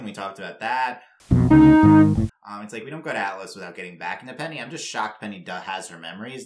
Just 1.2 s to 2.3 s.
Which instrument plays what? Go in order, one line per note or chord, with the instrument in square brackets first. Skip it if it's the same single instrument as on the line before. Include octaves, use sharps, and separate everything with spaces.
[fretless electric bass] B1 F2 B2
[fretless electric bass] D2 C#3 [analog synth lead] D#4
[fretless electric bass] G#2 D#3
F#1 A2